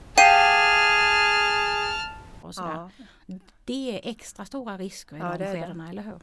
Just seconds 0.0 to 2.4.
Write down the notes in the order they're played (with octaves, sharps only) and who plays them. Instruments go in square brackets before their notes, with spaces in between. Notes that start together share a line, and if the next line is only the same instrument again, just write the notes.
[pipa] G4 [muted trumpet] G#4 [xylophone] F5 C7 D#7 [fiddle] A5 F6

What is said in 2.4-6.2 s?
Och sådär. ja. Det är extra stora risker i Ja, de skedena, eller hur?